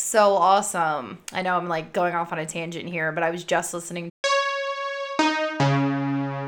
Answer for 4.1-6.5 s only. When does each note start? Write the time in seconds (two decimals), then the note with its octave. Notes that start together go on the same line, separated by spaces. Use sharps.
4.24 C#5
5.19 D#4
5.60 C#3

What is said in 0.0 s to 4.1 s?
so awesome. I know I'm like going off on a tangent here, but I was just listening